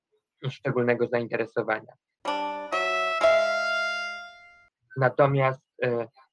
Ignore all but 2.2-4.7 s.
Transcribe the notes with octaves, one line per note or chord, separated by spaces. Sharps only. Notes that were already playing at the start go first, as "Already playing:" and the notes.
G3 D4
F#3 E5
G#3 E5 F5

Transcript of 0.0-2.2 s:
szczególnego zainteresowania.